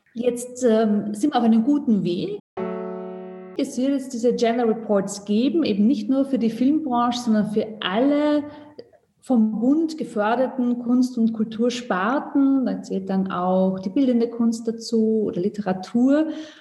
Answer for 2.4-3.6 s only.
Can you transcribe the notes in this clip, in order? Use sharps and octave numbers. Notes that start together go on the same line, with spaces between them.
F#3 A3